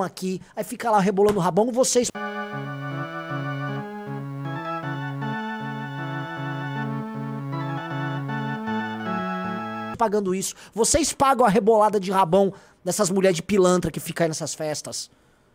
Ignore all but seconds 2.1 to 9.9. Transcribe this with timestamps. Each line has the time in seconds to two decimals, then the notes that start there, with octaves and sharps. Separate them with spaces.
2.15 G#3 D5 F#5
2.53 C#3
2.91 E3
3.30 C#3
3.69 G#3
4.07 C#3
4.45 E3 G#5
4.56 A5
4.65 E5 G#5
4.83 C#3 F#5 A5
5.22 A3 F#5 A5
5.60 C#3
5.98 E3
6.37 C#3
6.76 A3
7.14 C#3
7.52 E3 B5
7.61 A5
7.69 G#5
7.77 F#5 A5
7.90 C#3 F#5 A5
8.28 A3 F#5 A5
8.67 A2 F#5 A5
9.00 F#5
9.06 F#3 E5 G#5
9.44 A2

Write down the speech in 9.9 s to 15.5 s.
pagando isso. Vocês pagam a rebolada de rabão dessas mulheres de pilantra que ficam aí nessas festas.